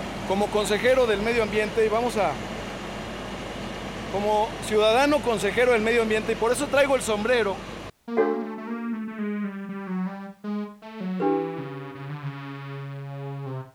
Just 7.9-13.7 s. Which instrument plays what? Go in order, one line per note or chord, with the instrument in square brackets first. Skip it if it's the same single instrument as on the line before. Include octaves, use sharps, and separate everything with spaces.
[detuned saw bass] A#3
[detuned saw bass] A3 [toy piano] D4 F#4 A4 C#5 F5
[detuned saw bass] A#3
A3
A3
A#3
A3
A3
G#3
G3
G3
F#3
G3
G#3
A3
F#3
[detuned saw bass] E3 [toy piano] D4 G4 B4
[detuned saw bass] C#3
C#3
D3
C#3
C3